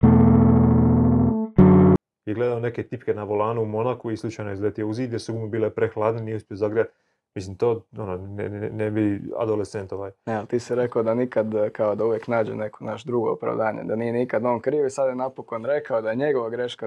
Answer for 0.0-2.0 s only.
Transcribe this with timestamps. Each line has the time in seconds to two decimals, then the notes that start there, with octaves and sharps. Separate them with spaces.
0.03 E2 B2 A3
1.58 F#2 D3 F#3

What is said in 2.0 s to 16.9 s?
i gledao neke tipke na volanu u Monaku i slučajno izletio u zid jer su gume bile prehladne, nije uspio zagrijati. Mislim, to ono, ne, ne, ne bi adolescent ovaj. Ne, ali ti si rekao da nikad, eh, kao da uvijek nađe neko naš drugo opravdanje, da nije nikad on kriv i sad je napokon rekao da je njegova greška,